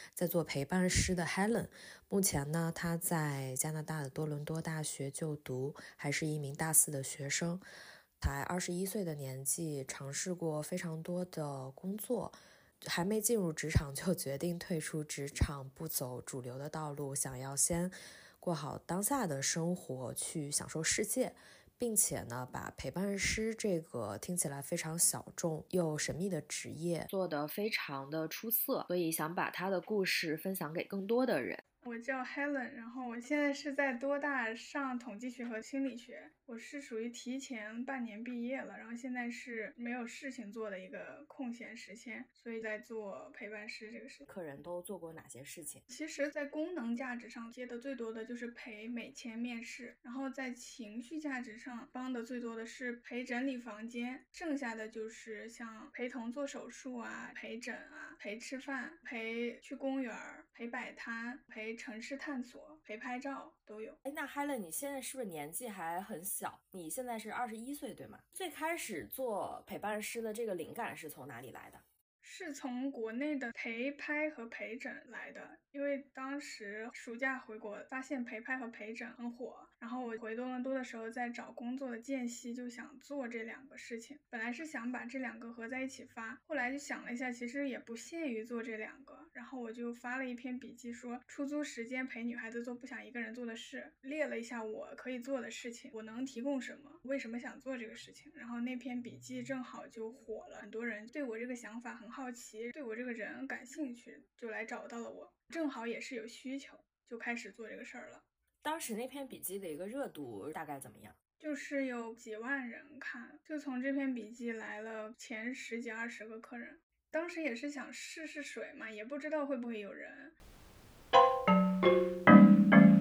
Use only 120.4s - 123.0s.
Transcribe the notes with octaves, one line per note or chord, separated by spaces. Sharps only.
B4 C5 F5 G5 B5 C6
F#3 A5
F4 F#4 C5
E3 G3 G#3 A#3 C#4 D#4
E3 G3 A3 C#4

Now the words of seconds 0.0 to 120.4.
在做陪伴师的 Helen。目前呢，他在加拿大的多伦多大学就读，还是一名大四的学生。才二十一岁的年纪，尝试过非常多的工作。还没进入职场就决定退出职场，不走主流的道路，想要先过好当下的生活，去享受世界，并且呢，把陪伴师这个听起来非常小众又神秘的职业做得非常的出色，所以想把他的故事分享给更多的人。我叫 Helen，然后我现在是在多大上统计学和心理学。我是属于提前半年毕业了，然后现在是没有事情做的一个空闲时间，所以在做陪伴师这个事。客人都做过哪些事情？其实，在功能价值上接的最多的就是陪美签面试，然后在情绪价值上帮的最多的是陪整理房间，剩下的就是像陪同做手术啊、陪诊啊、陪吃饭、陪去公园、陪摆摊、陪城市探索、陪拍照都有。哎，那 Helen，你现在是不是年纪还很小？小，你现在是二十一岁，对吗？最开始做陪伴师的这个灵感是从哪里来的？是从国内的陪拍和陪诊来的，因为当时暑假回国，发现陪拍和陪诊很火，然后我回多伦多的时候，在找工作的间隙就想做这两个事情。本来是想把这两个合在一起发，后来就想了一下，其实也不限于做这两个，然后我就发了一篇笔记，说出租时间陪女孩子做不想一个人做的事，列了一下我可以做的事情，我能提供什么，为什么想做这个事情。然后那篇笔记正好就火了，很多人对我这个想法很。好奇对我这个人感兴趣，就来找到了我，正好也是有需求，就开始做这个事儿了。当时那篇笔记的一个热度大概怎么样？就是有几万人看，就从这篇笔记来了前十几二十个客人。当时也是想试试水嘛，也不知道会不会有人。